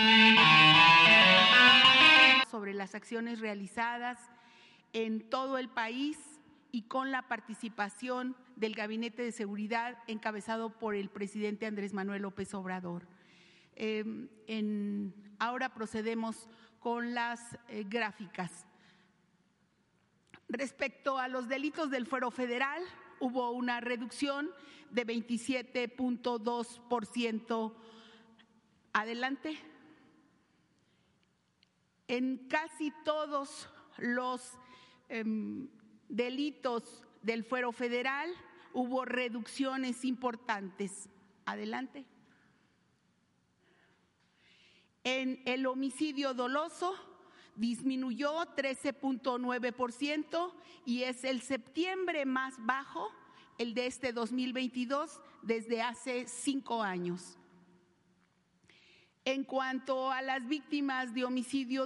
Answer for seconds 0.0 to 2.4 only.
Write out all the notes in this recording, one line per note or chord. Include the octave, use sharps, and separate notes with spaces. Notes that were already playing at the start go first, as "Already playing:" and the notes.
Already playing: A3
E3
D#3
E3
A3
F#3
A3
B3
C4
C4
D#4
C4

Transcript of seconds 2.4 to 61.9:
sobre las acciones realizadas en todo el país y con la participación del Gabinete de Seguridad encabezado por el presidente Andrés Manuel López Obrador. Eh, ahora procedemos con las eh, gráficas. Respecto a los delitos del fuero federal, hubo una reducción de 27.2%. Adelante. En casi todos los em, delitos del fuero federal hubo reducciones importantes. Adelante. En el homicidio doloso disminuyó 13.9% y es el septiembre más bajo, el de este 2022, desde hace cinco años. En cuanto a las víctimas de homicidio